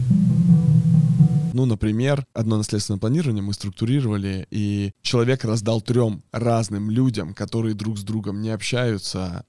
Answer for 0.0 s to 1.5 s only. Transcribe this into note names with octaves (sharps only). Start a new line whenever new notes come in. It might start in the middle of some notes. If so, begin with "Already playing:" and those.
Already playing: B2
F3 G3
D#3 F3
D3 E3
B2 D#3
D#3 F3
D3 E3